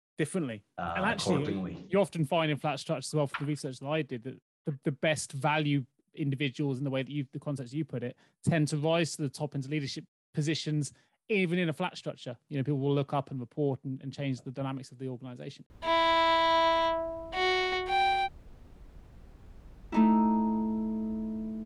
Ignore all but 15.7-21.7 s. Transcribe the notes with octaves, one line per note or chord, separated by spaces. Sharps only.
E4
F#4
G5
A3 D#4 E4